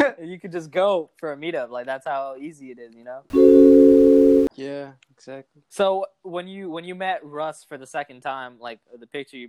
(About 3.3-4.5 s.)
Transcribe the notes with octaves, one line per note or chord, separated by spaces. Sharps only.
C#4 F#4 A4 C5